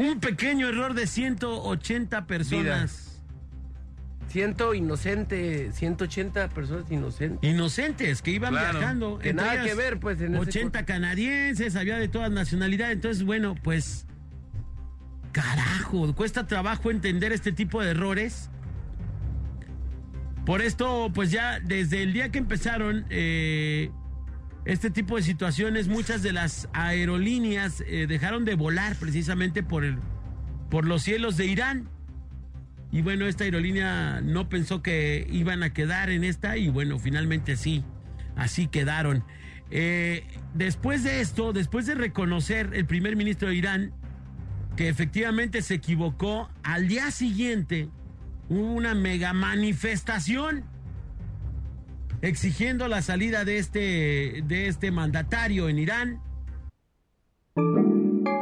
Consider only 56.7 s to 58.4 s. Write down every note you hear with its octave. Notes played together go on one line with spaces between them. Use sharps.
E3 D4 A4 D6
G3 G#3 A#3 D4 E4 F#4
C#5 G#5 D6 C7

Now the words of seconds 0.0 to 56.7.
Un pequeño error de 180 personas. Ciento inocente, 180 personas inocentes. Inocentes que iban Claro. viajando. Que nada que ver, pues, en ese 80 canadienses, había de todas nacionalidades. Entonces, bueno, pues. Carajo, cuesta trabajo entender este tipo de errores. Por esto, pues ya desde el día que empezaron eh, este tipo de situaciones, muchas de las aerolíneas eh, dejaron de volar precisamente por, el, por los cielos de Irán. Y bueno, esta aerolínea no pensó que iban a quedar en esta y bueno, finalmente sí, así quedaron. Eh, después de esto, después de reconocer el primer ministro de Irán que efectivamente se equivocó, al día siguiente hubo una mega manifestación exigiendo la salida de este, de este mandatario en Irán